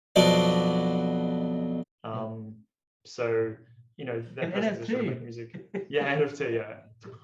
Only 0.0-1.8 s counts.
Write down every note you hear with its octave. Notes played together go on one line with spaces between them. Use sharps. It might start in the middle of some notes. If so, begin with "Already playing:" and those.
F2 B2 F#3 D4 D5